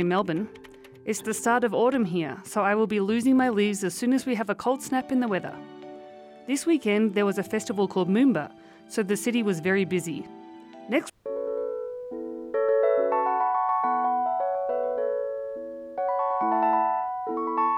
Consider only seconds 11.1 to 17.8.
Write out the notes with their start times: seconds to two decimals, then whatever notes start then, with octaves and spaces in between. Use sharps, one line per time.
11.26 C#4 F#4 A4 C#5
11.36 B4
11.47 A4
11.57 B4
12.11 B3 E4 A4
12.54 A4 C#5
12.69 A4 C#5
12.83 B4 E5
12.97 C#4 F#4 A4
13.12 A5 C#6
13.26 F#5 B5
13.40 F#5 B5
13.55 A5 C#6
13.69 A5 C#6
13.83 B3 E4 A4 F#5 B5
14.04 F#5 B5
14.26 E5 A5
14.40 C#5 F#5
14.55 C#5 F#5
14.69 B3 A4 B4 E5
14.83 B4
14.98 A4 C#5
15.55 B3 E4 A4
15.98 C#5 F#5
16.08 F#5 B5
16.19 A5 C#6
16.30 F#5 B5
16.41 A3 E4 A4 F#5 B5
16.52 E5 A5
16.62 E5 A5
16.73 F#5 B5
17.27 B3 E4 A4
17.37 C#6
17.47 B5
17.57 A5 C#6